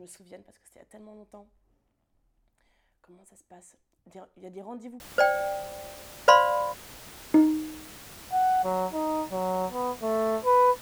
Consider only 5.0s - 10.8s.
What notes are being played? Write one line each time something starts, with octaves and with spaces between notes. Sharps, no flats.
C5 D5 G5
C5 D5 F5 B5 C6
D#4
F#5
F#3
D#4
F#3
B3
A3
B4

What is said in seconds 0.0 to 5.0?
je me souvienne parce que c'était il y a tellement longtemps. Comment ça se passe Il y a des rendez-vous